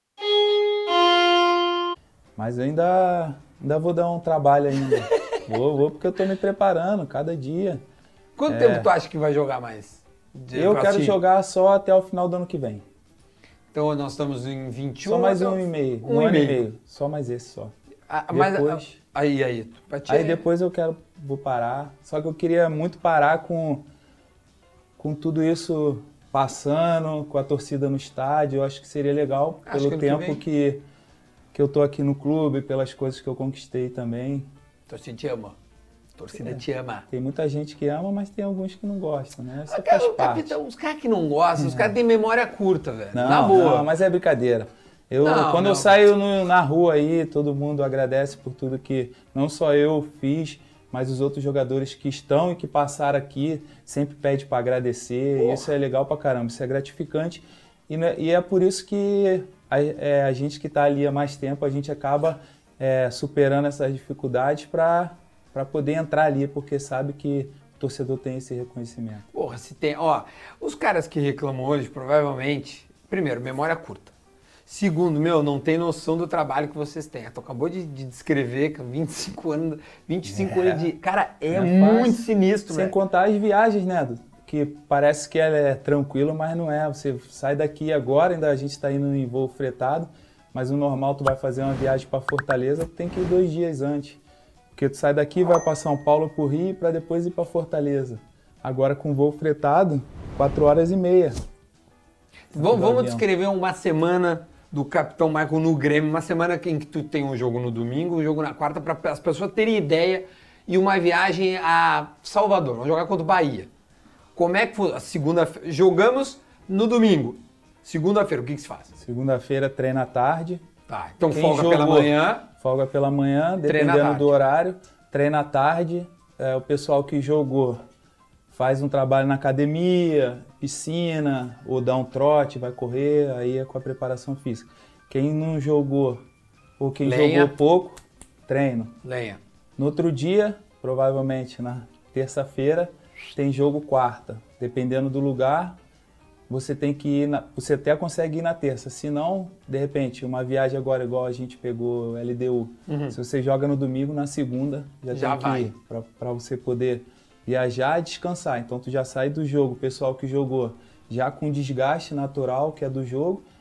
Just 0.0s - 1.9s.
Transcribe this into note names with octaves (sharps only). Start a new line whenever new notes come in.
G#4
F4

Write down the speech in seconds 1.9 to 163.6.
Mas eu ainda, ainda vou dar um trabalho ainda. vou, vou porque eu tô me preparando cada dia. Quanto É. tempo tu acha que vai jogar mais? Eu quero jogar só até o final do ano que vem. Então nós estamos em 21. Só mais então- um e meio. Um, Um, e ano e meio. meio. Só mais esse só. Ah, mas, Depois- ah, aí, aí. Aí é- depois eu quero vou parar. Só que eu queria muito parar com com tudo isso passando, com a torcida no estádio. Eu acho que seria legal Acho que pelo que tempo vem. que, que eu tô aqui no clube, pelas coisas que eu conquistei também. Torcida te ama. Torcida te ama. Tem muita gente que ama, mas tem alguns que não gostam, né? Isso Ah, cara, faz o parte. capitão, os caras que não gostam, os caras têm memória curta, velho. Não, Na boa. não, mas é brincadeira. Eu, Não, quando não. eu saio no- na rua aí, todo mundo agradece por tudo que não só eu fiz, mas os outros jogadores que estão e que passaram aqui sempre pede para agradecer. Porra. Isso é legal pra caramba, isso é gratificante. E, né, e é por isso que a, é, a gente que está ali há mais tempo, a gente acaba é, superando essas dificuldades para poder entrar ali, porque sabe que o torcedor tem esse reconhecimento. Porra, se tem. Ó, os caras que reclamam hoje, provavelmente, primeiro, memória curta. Segundo, meu, não tem noção do trabalho que vocês têm. Tu acabou de, de descrever que 25 anos, 25 É. anos de. Cara, é, é muito fácil. sinistro, Sem velho. contar as viagens, né? Que parece que ela é tranquila, mas não é. Você sai daqui agora, ainda a gente está indo em voo fretado, mas o normal tu vai fazer uma viagem para Fortaleza, tem que ir dois dias antes. Porque tu sai daqui, vai para São Paulo, pro Rio, para depois ir para Fortaleza. Agora com voo fretado, quatro horas e meia. Vamos, vamos descrever uma semana do Capitão Michael no Grêmio, uma semana em que tu tem um jogo no domingo, um jogo na quarta, para as pessoas terem ideia e uma viagem a Salvador. Vamos jogar contra o Bahia. Como é que foi? A segunda jogamos no domingo. Segunda-feira, o que, que se faz? Segunda-feira treina à tarde. Tá, então Quem folga jogou- pela manhã. Folga pela manhã, dependendo do horário. Treina à tarde. É, o pessoal que jogou faz um trabalho na academia, piscina, ou dá um trote, vai correr, aí é com a preparação física. Quem não jogou, ou quem Lenha. jogou pouco, treino. Lenha. No outro dia, provavelmente na terça-feira, tem jogo quarta. Dependendo do lugar, você tem que ir na, você até consegue ir na terça. Se não, de repente, uma viagem agora igual a gente pegou LDU. Se você joga no domingo, na segunda já, Já tem que vai. ir para você poder viajar e descansar. Então tu já sai do jogo, o pessoal que jogou já com desgaste natural que é do jogo,